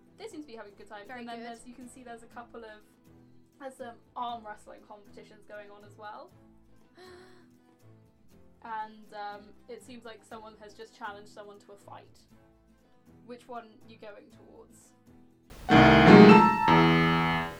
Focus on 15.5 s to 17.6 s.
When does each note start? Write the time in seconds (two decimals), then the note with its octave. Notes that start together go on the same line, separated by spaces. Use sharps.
15.69 C2 D#3 A3 F#5
16.05 C3 D#3 F3 F#3 G#3 A3
16.29 A5 A#5 E6 E7
16.68 E2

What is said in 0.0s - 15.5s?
they seem to be having a good time. Very and then good. there's you can see there's a couple of there's some arm wrestling competitions going on as well. And um, it seems like someone has just challenged someone to a fight. Which one are you going towards?